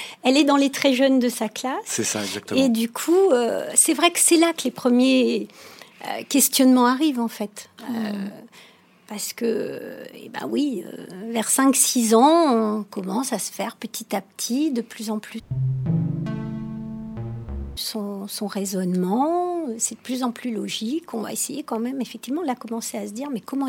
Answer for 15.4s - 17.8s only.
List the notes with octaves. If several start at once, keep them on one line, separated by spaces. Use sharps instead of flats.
C3
A#2 C#3 E3 F#3
A3
A#2
C#2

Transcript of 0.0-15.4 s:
elle est dans les très jeunes de sa classe. C'est ça, exactement. Et du coup, euh, c'est vrai que c'est là que les premiers questionnement arrive en fait. Mm. Parce que, eh ben oui, vers 5-6 ans, on commence à se faire petit à petit de plus en plus